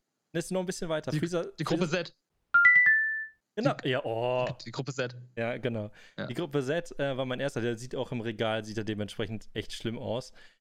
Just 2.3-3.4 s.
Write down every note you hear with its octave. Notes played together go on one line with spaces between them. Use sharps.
F6
B6
B6
A6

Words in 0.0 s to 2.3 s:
das ist noch ein bisschen weiter. Die, Freezer, die Gruppe Freezer, Z.